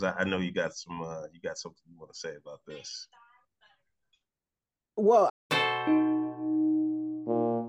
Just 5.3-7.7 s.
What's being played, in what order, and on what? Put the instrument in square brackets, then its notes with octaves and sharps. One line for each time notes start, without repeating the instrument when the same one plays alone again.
[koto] B2 A4 C5
[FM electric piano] D#4
[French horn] A#2